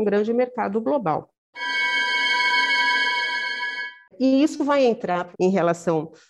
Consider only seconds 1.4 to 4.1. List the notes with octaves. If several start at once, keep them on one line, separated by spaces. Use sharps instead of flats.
B5 G6 G#6 C#7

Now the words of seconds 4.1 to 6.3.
E isso vai entrar em relação